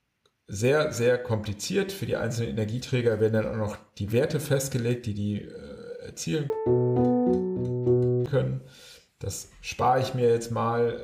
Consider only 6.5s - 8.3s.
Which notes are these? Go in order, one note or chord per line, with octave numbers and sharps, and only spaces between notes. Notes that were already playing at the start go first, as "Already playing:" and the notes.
Already playing: A4
B2
B3
F#3
B2
B2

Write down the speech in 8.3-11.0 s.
können. Das spare ich mir jetzt mal.